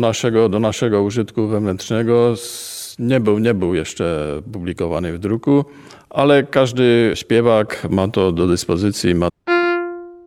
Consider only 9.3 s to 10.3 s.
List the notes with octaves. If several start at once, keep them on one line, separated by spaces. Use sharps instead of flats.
F4